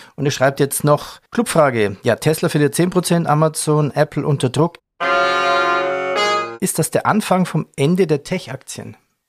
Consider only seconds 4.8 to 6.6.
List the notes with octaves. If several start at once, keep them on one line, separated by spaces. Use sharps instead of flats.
C#3 F3 F#3 F4
A#2 F#3 G#3 G#4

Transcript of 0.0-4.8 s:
Und er schreibt jetzt noch, Clubfrage. Ja, Tesla verliert 10%, Amazon, Apple unter Druck.